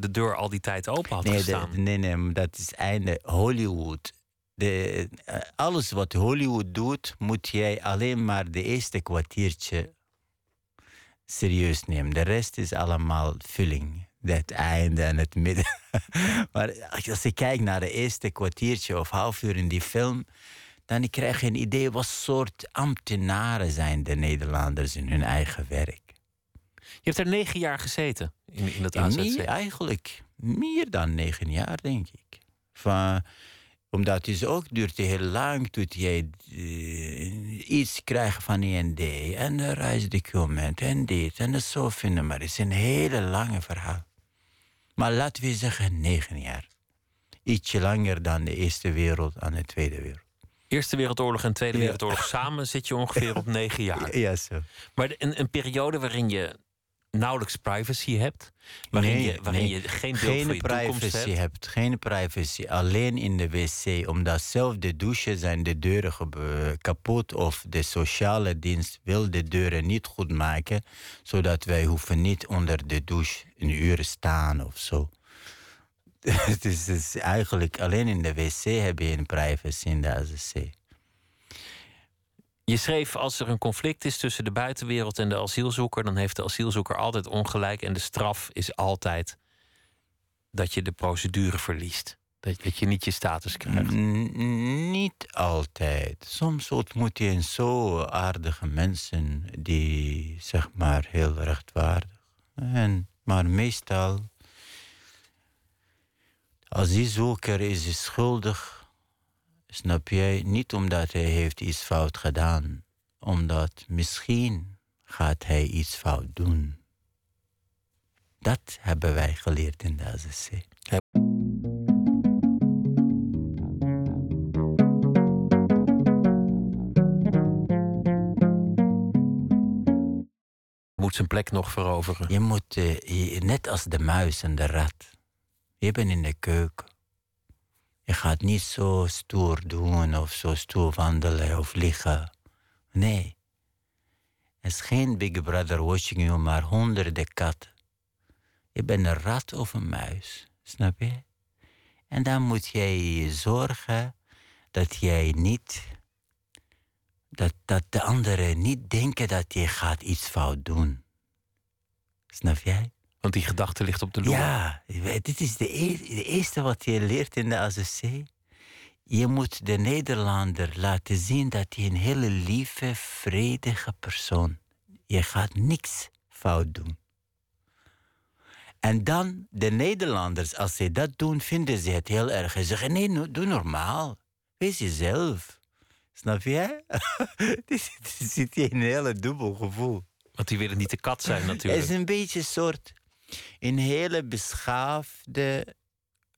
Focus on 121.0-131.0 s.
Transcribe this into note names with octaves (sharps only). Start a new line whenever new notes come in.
A#2 G#3 B3
A#1
A#2
G#1 G#3 B3
A#3 C#4
G#1
G#3 B3
G#1
A#3 C#4
C#3 G#3 B3
C#3
A#3 C#4
G#1
D#2
F1
C#3
F1
D#2
D#2
C#3 G#3 B3
C#3
F#3 A#3
F#1
F#2 F#3 A#3
G#3 B3
F#1
A#3 C#4
C#3
G#3 B3
A#1 F#3 A#3
A#1
A#1
A#1 D#3 F#3
A#1 G#3
D#3 F#3
G#2
G#2 F3
A#1
F3
G#2
A#3
G#2 F3 G#3
G#2
F#3 A#3
G#2
C#3 G#3 B3
F#1
G#3 B3
F#1
F2 A#3 C#4